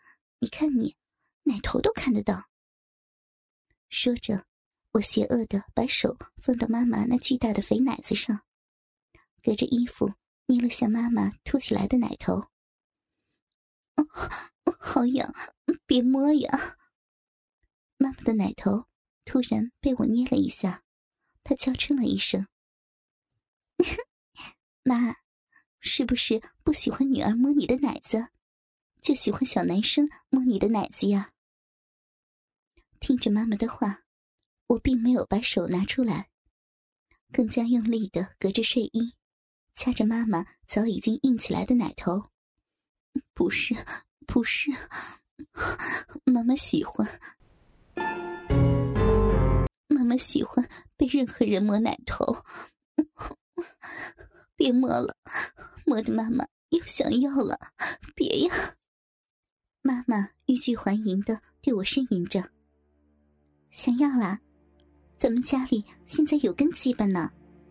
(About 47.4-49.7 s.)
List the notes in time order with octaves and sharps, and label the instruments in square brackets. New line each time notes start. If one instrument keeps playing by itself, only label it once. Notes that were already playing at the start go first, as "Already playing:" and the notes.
[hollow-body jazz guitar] F4 A5
[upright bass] B2 E3 [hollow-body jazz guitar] C#4 G#4
[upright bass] G1 E4 [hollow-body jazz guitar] G#3 G4 A4
[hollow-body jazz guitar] F#2 C3 F3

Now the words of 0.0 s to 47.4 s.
你看你，奶头都看得到。”说着，我邪恶的把手放到妈妈那巨大的肥奶子上，隔着衣服。捏了下妈妈凸起来的奶头，好痒，别摸呀！妈妈的奶头突然被我捏了一下，她娇嗔了一声：“妈，是不是不喜欢女儿摸你的奶子，就喜欢小男生摸你的奶子呀？”听着妈妈的话，我并没有把手拿出来，更加用力的隔着睡衣。掐着妈妈早已经硬起来的奶头，不是，不是，妈妈喜欢，